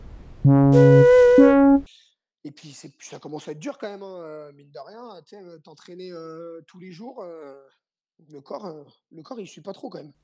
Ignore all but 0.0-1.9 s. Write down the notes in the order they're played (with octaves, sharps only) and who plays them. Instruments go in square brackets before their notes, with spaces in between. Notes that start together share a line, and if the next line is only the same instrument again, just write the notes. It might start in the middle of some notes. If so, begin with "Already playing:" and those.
[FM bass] C#3
[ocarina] B4
[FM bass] C#4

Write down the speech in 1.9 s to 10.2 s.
et puis, ça commence à être dur quand même, hein, mine de rien. T'entraîner tous les jours le corps, euh, le corps, il suit pas trop quand même.